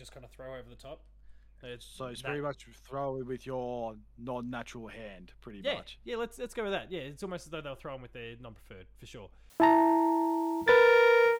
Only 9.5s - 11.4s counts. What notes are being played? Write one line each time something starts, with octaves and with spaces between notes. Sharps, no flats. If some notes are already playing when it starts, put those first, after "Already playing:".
E4 A5 A#5
A#4 B4 A6